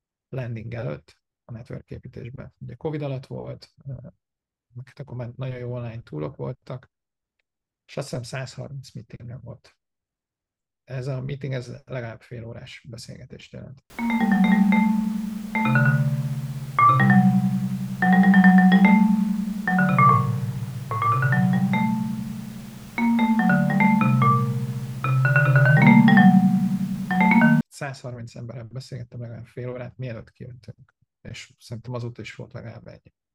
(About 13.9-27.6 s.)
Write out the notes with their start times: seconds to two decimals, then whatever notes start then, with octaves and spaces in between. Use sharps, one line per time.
13.99 A#3
14.10 A3
14.20 G3
14.32 F#3
14.44 A3
14.52 G3
14.72 A3
15.55 A3
15.65 C3
15.75 D3
15.86 D3
16.79 A#2
16.89 C3
17.00 G3
17.10 F#3
18.02 F#3
18.13 G3
18.23 G3
18.34 F#3
18.44 F#3
18.58 F#3
18.72 G3
18.85 A3
19.68 F#3
19.79 D3
19.89 C3
19.99 A#2
20.09 A2
20.91 A2
21.02 A#2
21.12 C3
21.22 D3
21.32 F#3
21.53 G3
21.73 A3
22.98 A#3
23.19 A3
23.39 F#3
23.49 D3
23.70 G3
23.80 A3
24.01 C3
24.22 A#2
25.04 C3
25.25 D3
25.36 D3
25.46 C3
25.56 D3
25.65 D#3
25.77 G3 A#3
25.87 A3
26.08 G3
26.17 F#3
27.11 F#3
27.21 A3
27.31 A#3
27.41 D#3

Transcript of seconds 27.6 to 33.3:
130 emberrel beszélgettem legalább fél órát, mielőtt kijöttünk. És szerintem azóta is volt legalább egy.